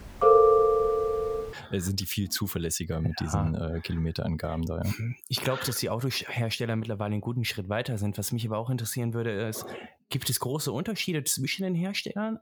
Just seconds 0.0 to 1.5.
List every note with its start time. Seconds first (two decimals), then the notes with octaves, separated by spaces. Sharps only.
0.21 A4 A#4 C5 F5 D6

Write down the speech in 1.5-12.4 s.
äh, sind die viel zuverlässiger mit ja. diesen äh, Kilometerangaben da. Ja. Ich glaube, dass die Autohersteller mittlerweile einen guten Schritt weiter sind. Was mich aber auch interessieren würde, ist, Gibt es große Unterschiede zwischen den Herstellern?